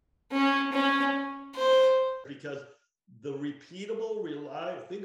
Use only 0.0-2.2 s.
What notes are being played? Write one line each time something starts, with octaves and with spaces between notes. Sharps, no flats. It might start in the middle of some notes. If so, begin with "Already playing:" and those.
C#4
C#4
C5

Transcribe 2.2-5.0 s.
because the repeatable, reliable. Think